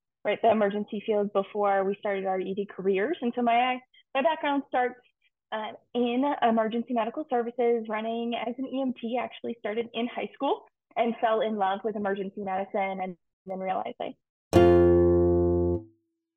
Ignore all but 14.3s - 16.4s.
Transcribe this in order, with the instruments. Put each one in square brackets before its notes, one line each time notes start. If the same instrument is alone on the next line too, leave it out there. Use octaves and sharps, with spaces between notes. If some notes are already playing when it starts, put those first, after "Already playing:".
[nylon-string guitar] F2 F4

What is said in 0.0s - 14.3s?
right the emergency field before we started our ED careers. And so my my background starts uh, in emergency medical services, running as an EMT. Actually started in high school and fell in love with emergency medicine, and then realized I